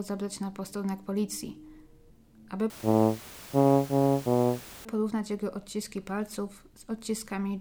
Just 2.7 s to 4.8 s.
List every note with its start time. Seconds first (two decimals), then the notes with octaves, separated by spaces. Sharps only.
2.84 A2
3.55 C#3
3.90 C#3
4.26 B2